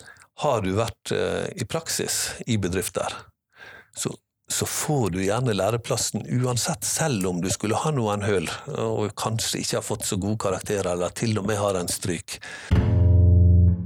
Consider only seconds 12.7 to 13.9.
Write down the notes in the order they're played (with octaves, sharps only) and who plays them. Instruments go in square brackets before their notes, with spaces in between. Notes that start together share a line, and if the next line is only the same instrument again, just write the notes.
[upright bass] F2 A2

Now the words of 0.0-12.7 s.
har du vært uh, i praksis i bedrifter, så, så får du gjerne læreplassen uansett, selv om du skulle ha noen høl, og kanskje ikke har fått så gode karakterer, eller til og med har en stryk.